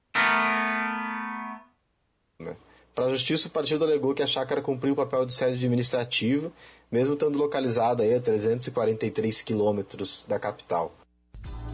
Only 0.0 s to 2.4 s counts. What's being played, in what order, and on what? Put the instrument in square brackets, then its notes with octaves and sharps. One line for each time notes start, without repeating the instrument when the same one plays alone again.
[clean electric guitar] A3 B3 A#4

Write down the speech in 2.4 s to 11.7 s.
Né? Para a justiça, o partido alegou que a chácara cumpriu o papel de sede administrativa, mesmo estando localizada a 343 quilômetros da capital.